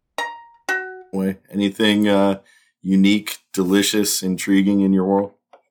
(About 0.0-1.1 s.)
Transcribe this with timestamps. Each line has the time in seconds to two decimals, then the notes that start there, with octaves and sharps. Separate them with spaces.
0.18 A#5
0.69 F#4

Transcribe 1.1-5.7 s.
way. Anything, uh, unique, delicious, intriguing in your world?